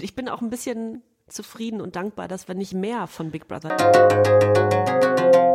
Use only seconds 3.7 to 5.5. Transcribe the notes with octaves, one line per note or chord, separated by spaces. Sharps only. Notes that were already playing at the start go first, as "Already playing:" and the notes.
Already playing: F#3 D#4
G#2 F4
G#2 F#4
G#2
G#2 G#4
G#2
F#3 F#4
F#3
C3 G#4
C3 F#4
F3 F4
F3 F4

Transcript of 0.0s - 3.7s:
Ich bin auch ein bisschen zufrieden und dankbar, dass wir nicht mehr von Big Brother